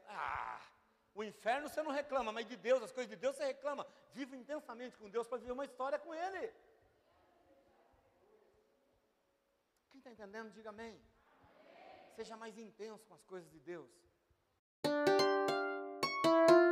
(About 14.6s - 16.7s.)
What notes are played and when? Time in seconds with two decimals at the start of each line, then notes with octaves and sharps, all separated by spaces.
14.84 D4
15.07 G4
15.19 C6
15.48 F5
16.03 C#6
16.24 E4
16.48 F4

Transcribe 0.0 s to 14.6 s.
Ah, o inferno você não reclama, mas de Deus, as coisas de Deus você reclama. Viva intensamente com Deus para viver uma história com Ele. Quem está entendendo, diga amém. amém. Seja mais intenso com as coisas de Deus.